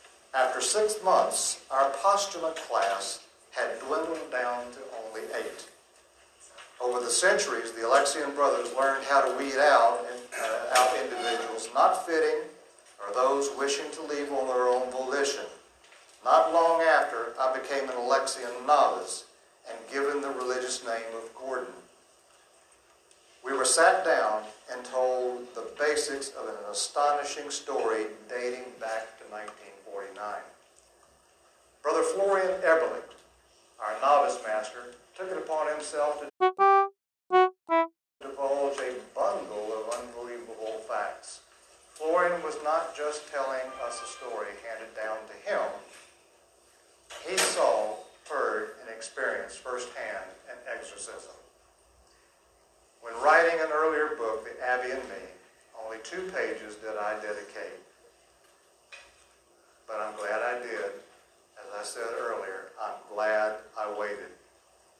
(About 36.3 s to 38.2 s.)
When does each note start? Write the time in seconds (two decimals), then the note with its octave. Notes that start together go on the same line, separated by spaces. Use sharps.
36.42 F#4
36.60 G4
37.33 F#4
37.70 E4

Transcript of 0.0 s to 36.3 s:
After six months, our postulant class had dwindled down to only eight. Over the centuries, the Alexian brothers learned how to weed out, uh, out individuals not fitting or those wishing to leave on their own volition. Not long after, I became an Alexian novice and given the religious name of Gordon. We were sat down and told the basics of an astonishing story dating back to 1949. Brother Florian Eberlich, our novice master, took it upon himself to